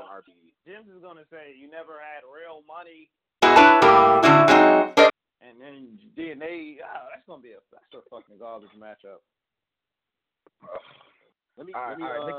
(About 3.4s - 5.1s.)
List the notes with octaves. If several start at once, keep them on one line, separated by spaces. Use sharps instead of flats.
G#2 G#3 B3 E4 F#4
D4 E4 B4 C#5 A5
A2 G3 A#3 G4
A2 D3 G#3 C#4 E4 F#4
F#3 G#3 C4 C#4 D#4
D4 G#4 A#4 C5 D5 D#5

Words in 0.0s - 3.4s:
on RBE. Jim's is gonna say you never had real money,